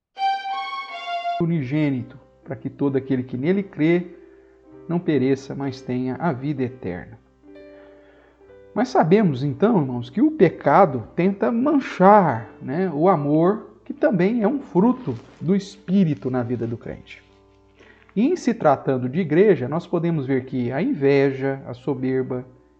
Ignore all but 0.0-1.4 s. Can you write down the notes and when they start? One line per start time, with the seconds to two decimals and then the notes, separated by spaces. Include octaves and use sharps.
0.17 G5
0.53 C#6
0.91 F5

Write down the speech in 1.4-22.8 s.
unigênito, para que todo aquele que nele crê não pereça, mas tenha a vida eterna. Mas sabemos então, irmãos, que o pecado tenta manchar né, o amor, que também é um fruto do Espírito na vida do crente. E em se tratando de igreja, nós podemos ver que a inveja, a soberba,